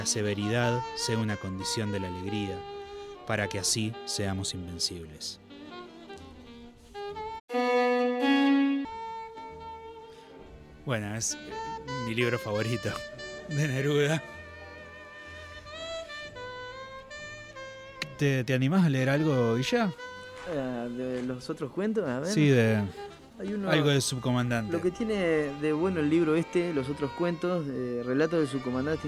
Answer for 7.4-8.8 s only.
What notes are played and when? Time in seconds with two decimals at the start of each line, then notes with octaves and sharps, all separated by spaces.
7.51 B3
8.21 C#4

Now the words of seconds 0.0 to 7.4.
severidad sea una condición de la alegría, para que así seamos invencibles.